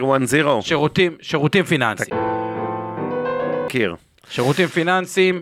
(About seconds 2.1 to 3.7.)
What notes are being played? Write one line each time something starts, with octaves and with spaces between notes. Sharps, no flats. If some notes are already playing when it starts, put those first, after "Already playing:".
A2 F3 A3 B4
A2 F3 A3
D#3 G3 B3
B4
C5
D#3 G3 B3 C#5
B4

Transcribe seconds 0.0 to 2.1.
מכיר 1-0. שירותים, שירותים פיננסיים.